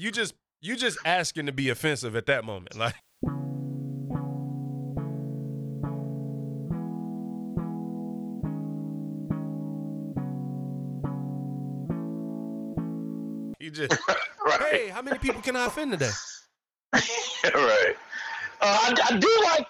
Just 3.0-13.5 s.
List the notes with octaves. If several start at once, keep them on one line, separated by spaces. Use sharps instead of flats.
C#3 E3 B3
C#3 E3 B3
C#3 E3 A3
C#3 E3 A3
E3 G#3 B3
E3 G#3 B3
D#3 G#3 C#4
D#3 G#3 C#4
C#3 F#3 B3
C#3 F#3 B3
E3 A3 C#4
E3 A3 C#4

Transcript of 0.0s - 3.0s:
you just you just asking to be offensive at that moment. Like